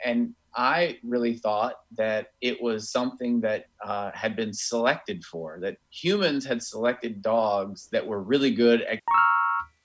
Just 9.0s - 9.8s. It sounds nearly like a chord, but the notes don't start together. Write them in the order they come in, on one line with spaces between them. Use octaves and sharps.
A#5 C#6 E6 F6